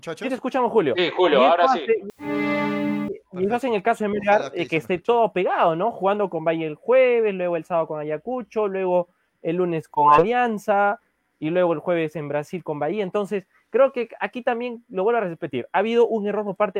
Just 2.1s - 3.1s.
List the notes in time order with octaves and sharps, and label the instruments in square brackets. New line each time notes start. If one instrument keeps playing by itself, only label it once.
[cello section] D3 G#3 D4 G#4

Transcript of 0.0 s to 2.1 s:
¿Sí te escuchamos, Julio? Sí, Julio, ahora sí.